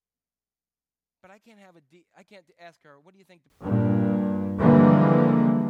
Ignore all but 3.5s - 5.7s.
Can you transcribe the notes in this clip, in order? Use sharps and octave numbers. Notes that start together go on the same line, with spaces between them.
G2 A#2
D3 E3 F3 G3 G#3 A#3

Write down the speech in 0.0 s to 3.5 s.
but I can't have a deep, I can't ask her, what do you think the